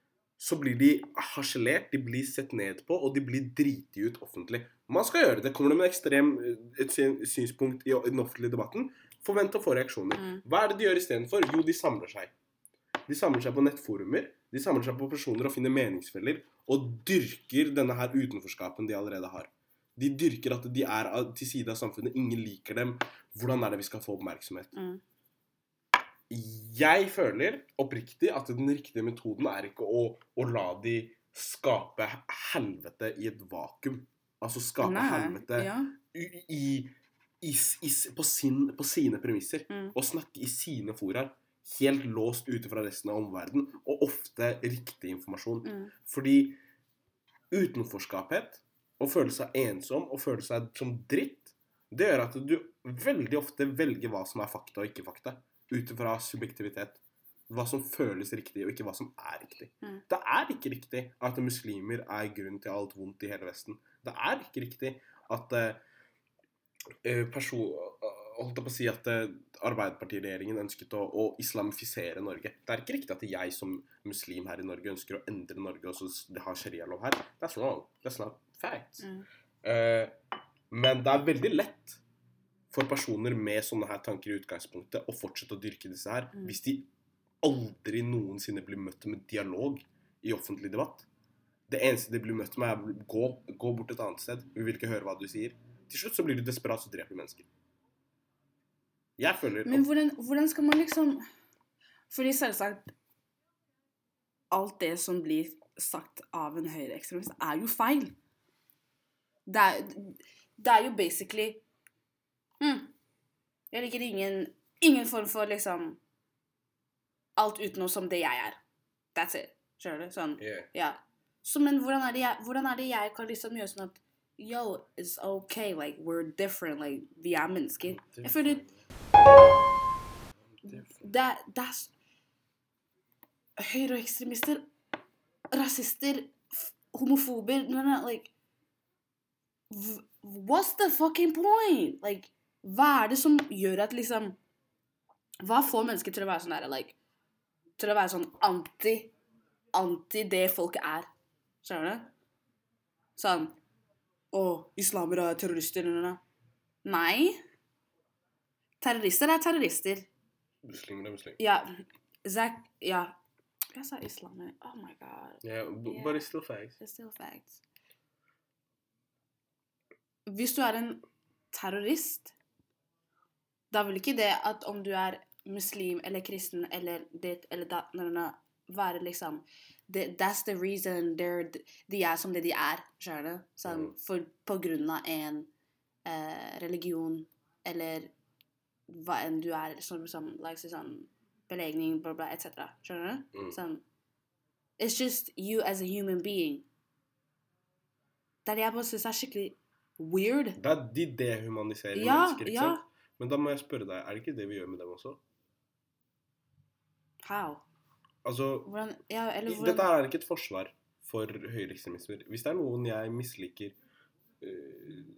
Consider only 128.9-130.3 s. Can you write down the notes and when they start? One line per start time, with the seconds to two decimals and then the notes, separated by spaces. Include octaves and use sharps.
129.14 G#5
129.26 C#5
129.37 C6